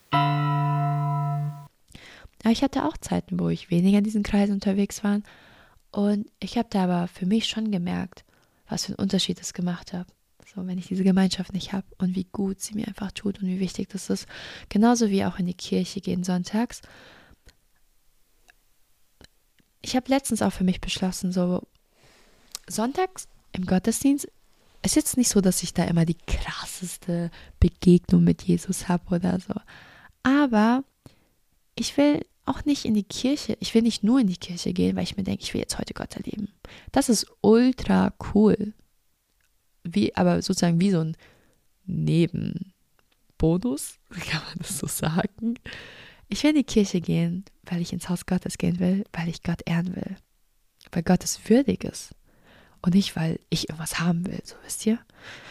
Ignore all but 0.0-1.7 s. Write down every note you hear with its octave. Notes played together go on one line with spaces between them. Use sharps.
D3 F5 B5 E6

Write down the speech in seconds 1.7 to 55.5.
Aber ich hatte auch Zeiten, wo ich weniger in diesen Kreisen unterwegs war. Und ich habe da aber für mich schon gemerkt, was für einen Unterschied es gemacht hat. So, wenn ich diese Gemeinschaft nicht habe und wie gut sie mir einfach tut und wie wichtig das ist. Genauso wie auch in die Kirche gehen sonntags. Ich habe letztens auch für mich beschlossen, so sonntags im Gottesdienst ist jetzt nicht so, dass ich da immer die krasseste Begegnung mit Jesus habe oder so. Aber ich will auch nicht in die Kirche, ich will nicht nur in die Kirche gehen, weil ich mir denke, ich will jetzt heute Gott erleben. Das ist ultra cool wie, aber sozusagen wie so ein Nebenbonus, kann man das so sagen. Ich will in die Kirche gehen, weil ich ins Haus Gottes gehen will, weil ich Gott ehren will. Weil Gott es würdig ist. Und nicht, weil ich irgendwas haben will, so wisst ihr.